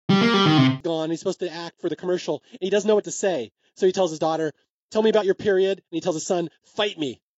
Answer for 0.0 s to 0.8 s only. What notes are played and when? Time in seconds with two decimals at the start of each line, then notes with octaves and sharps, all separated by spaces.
0.10 G3
0.21 A#3
0.34 G3
0.46 D#3
0.58 C3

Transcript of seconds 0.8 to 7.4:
gone. He's supposed to act for the commercial, and he doesn't know what to say. So he tells his daughter, "Tell me about your period," and he tells his son, "Fight me."